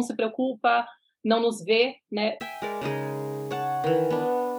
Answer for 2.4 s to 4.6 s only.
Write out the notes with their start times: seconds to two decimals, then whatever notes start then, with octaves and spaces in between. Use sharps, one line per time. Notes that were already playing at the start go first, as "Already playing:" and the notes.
2.41 E5 G5 G#5
2.62 G#3 A#4 D5
2.81 C#3 G#3 D#4 G#4
3.51 C#5 F#5 A5
3.84 D#3 E3
4.10 B3 D4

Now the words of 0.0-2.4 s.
se preocupa, não nos vê, né?